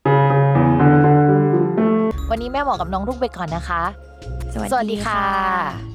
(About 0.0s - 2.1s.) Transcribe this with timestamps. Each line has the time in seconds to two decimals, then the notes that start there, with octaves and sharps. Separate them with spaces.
0.05 C#3
0.30 C#3
0.55 E2
0.79 D3
1.04 D3
1.28 G3
1.53 F3
1.77 A3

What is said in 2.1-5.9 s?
วันนี้แม่หมอกับน้องรุ่งไปก่อนนะคะสวัสสวัสดีดีค่ะค่ะ